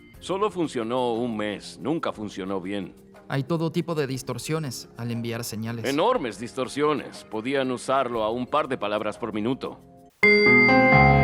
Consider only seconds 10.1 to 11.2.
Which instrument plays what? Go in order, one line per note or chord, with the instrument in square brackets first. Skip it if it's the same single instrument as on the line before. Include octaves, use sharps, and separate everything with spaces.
[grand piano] G#3 [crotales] C7
[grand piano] B2
C4
C#2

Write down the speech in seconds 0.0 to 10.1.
Solo funcionó un mes, nunca funcionó bien. Hay todo tipo de distorsiones al enviar señales. Enormes distorsiones. Podían usarlo a un par de palabras por minuto.